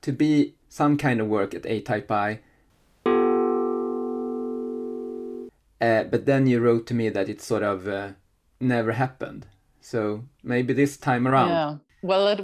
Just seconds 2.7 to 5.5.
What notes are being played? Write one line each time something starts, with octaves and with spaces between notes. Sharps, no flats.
B3 F4 G4 A4